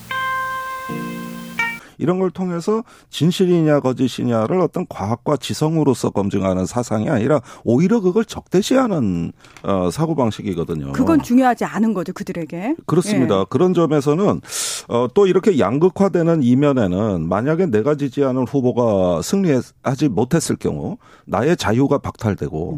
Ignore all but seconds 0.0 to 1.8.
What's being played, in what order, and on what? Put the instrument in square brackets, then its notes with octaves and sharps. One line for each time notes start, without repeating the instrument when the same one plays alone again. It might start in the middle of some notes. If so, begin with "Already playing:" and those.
Already playing: [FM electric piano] A#2 F3 A3
[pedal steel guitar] C5
[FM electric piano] D3 F3 A#3
[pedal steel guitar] A#4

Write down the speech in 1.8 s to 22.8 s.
이런 걸 통해서 진실이냐 거짓이냐를 어떤 과학과 지성으로서 검증하는 사상이 아니라 오히려 그걸 적대시하는 어, 사고 방식이거든요. 그건 중요하지 않은 거죠, 그들에게. 그렇습니다. 예. 그런 점에서는 어, 또 이렇게 양극화되는 이면에는 만약에 내가 지지하는 후보가 승리하지 못했을 경우 나의 자유가 박탈되고